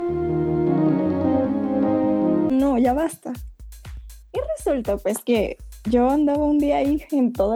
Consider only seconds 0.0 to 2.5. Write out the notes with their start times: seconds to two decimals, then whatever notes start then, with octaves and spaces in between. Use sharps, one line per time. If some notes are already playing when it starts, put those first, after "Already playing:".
Already playing: F4
0.09 D#2
0.29 D#3
0.47 D#3
0.67 F#3 C#4
0.78 D#4
0.86 F#3 C#4
0.99 D#4
1.05 F#2 C#4
1.21 C4 D#4
1.32 C#4
1.44 G#2
1.64 C4
1.83 C4 D#4
2.03 G#2
2.22 F3